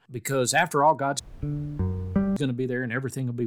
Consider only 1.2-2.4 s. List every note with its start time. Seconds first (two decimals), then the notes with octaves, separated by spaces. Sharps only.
1.43 D3
1.79 F#2
2.16 G3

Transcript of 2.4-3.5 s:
going to be there and everything will be